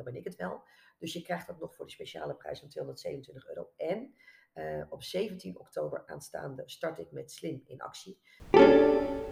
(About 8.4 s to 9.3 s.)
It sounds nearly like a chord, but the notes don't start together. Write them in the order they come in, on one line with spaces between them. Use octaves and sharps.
G4 A4 C#4 D4